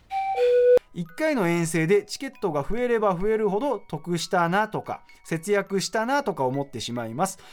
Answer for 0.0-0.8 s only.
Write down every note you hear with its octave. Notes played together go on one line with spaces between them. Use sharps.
G5
B4